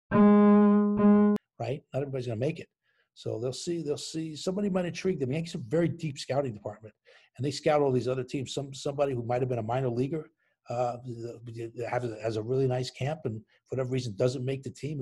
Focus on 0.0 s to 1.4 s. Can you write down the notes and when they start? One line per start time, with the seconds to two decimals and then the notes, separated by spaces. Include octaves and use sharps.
0.11 G#3
0.98 G#3